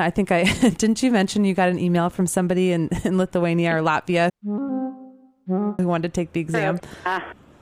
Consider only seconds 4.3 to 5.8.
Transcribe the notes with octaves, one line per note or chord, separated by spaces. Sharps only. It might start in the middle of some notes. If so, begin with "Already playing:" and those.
G#3
C#4
C4
F#3
G#3